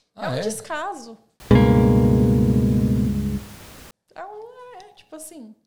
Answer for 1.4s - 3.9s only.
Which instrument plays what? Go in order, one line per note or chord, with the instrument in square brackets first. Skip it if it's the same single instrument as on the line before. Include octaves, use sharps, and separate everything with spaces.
[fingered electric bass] C#2 G2 G#3 [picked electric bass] B2 A#3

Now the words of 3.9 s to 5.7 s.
É, um, é, tipo assim.